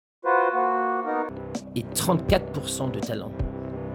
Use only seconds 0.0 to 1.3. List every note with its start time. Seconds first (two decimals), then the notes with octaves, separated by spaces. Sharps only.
0.25 F4 F#4 B4 C5
0.53 A#3 F#4
1.05 B3 D#4 A#4